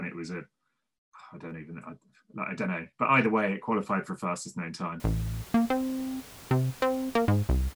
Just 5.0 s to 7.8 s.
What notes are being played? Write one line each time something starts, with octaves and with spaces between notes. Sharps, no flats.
A1
A#3
C4
C3
C4
A#3
G#2
C2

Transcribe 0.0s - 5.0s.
It was a, I don't even, I, like, I don't know. But either way, it qualified for fastest known time.